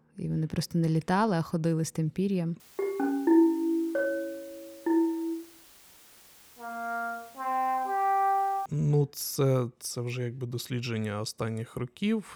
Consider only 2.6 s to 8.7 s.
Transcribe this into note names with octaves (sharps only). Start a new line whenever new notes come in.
G4
C#4
E4
C#5
E4
A#3
C4
G4